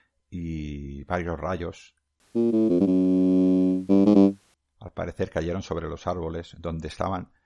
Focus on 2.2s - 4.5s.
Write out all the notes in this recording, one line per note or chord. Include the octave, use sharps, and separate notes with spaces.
A#2
A2
F2
G2
F#2
G2
G#2
G2